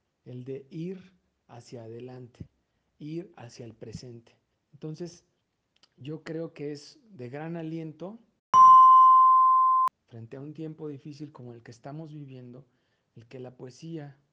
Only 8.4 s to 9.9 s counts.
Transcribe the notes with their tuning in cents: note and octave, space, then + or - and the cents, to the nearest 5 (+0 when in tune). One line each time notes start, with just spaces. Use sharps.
C6 -15